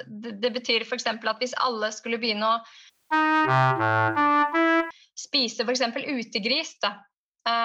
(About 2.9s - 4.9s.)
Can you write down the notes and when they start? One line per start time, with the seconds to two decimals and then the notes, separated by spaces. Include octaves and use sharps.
3.11 D#4
3.46 C3
3.77 A2
4.16 D4
4.53 E4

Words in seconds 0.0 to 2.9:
Det, det betyr f.eks. at hvis alle skulle begynne å